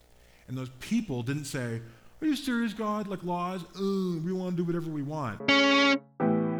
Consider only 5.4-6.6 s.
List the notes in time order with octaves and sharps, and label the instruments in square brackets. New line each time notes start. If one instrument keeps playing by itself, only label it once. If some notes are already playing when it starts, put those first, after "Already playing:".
Already playing: [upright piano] C#3 A3
[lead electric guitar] C#4
[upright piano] A2 E3 B3 E4 G4